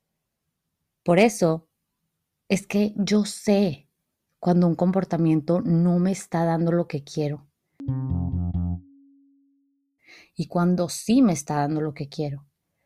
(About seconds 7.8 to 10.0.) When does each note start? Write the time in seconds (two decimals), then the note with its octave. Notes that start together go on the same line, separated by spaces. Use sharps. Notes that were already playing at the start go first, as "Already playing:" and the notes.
Already playing: C#4
7.88 C3
8.10 F2
8.32 F2
8.54 F2